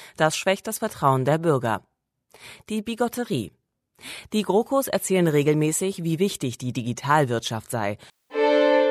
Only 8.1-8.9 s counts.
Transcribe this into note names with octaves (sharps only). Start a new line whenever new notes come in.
D4 A4 C5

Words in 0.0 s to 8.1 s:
Das schwächt das Vertrauen der Bürger. Die Bigotterie. Die GroKos erzählen regelmäßig, wie wichtig die Digitalwirtschaft sei.